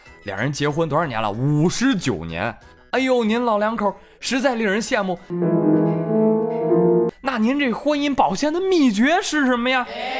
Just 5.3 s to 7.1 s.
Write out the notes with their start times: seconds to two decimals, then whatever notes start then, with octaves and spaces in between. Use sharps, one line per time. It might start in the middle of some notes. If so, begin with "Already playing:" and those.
Already playing: F3
5.42 E3 G#3
5.62 D#3
5.73 E3
6.06 A3
6.38 A#3
6.61 E3
6.70 F3